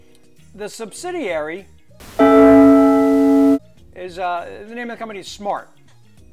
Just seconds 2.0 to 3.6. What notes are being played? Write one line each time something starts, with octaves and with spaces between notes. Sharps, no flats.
C#4 A4 E5